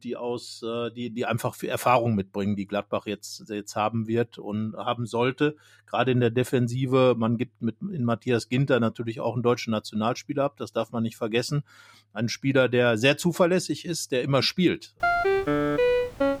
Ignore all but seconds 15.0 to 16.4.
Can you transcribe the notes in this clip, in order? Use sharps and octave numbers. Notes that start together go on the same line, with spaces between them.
F5
G4
D3
B4
C#4